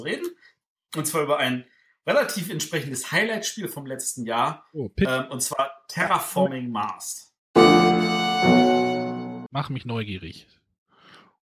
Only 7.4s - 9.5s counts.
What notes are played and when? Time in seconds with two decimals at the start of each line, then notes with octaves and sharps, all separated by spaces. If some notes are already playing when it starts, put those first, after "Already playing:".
7.56 D2 D3 F3 F#5
7.99 F#5
8.42 B1 B2 F#3